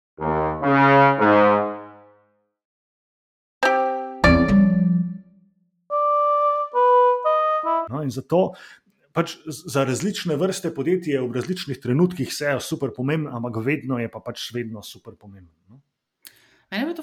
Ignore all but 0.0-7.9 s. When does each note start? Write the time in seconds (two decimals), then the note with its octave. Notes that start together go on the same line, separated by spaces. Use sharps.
0.20 D#2
0.63 C#3
1.19 G#2
3.63 C4 G4
4.24 E2 C4 C#4 D5
4.48 F3 G3
5.91 D5
6.75 B4
7.25 D#5
7.65 E4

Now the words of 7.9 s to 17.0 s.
No? In zato pač za različne vrste podjetij v različnih trenutkih vse je super pomembno, ampak vedno je pa pač vedno super pomembno. No? Mene je to